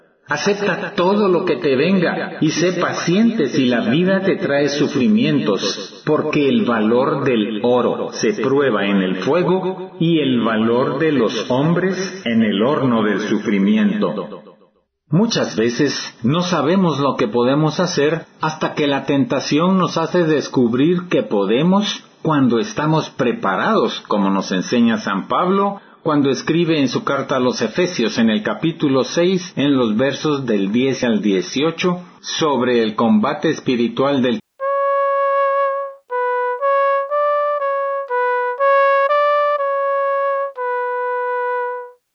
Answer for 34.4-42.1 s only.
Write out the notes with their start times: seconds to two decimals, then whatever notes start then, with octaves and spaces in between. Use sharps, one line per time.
34.62 C#5
36.11 B4
36.61 C#5
37.11 D5
37.60 C#5
38.10 B4
38.60 C#5
39.09 D5
39.59 C#5
40.58 B4